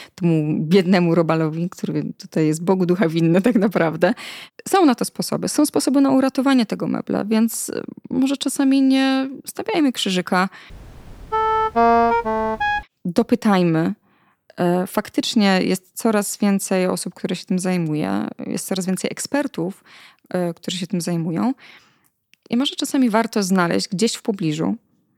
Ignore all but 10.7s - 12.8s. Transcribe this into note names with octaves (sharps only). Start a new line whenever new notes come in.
A4
A#3
A#4
A3
G#5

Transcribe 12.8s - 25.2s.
dopytajmy. E, faktycznie jest coraz więcej osób, które się tym zajmuje, jest coraz więcej ekspertów, e, którzy się tym zajmują. I może czasami warto znaleźć gdzieś w pobliżu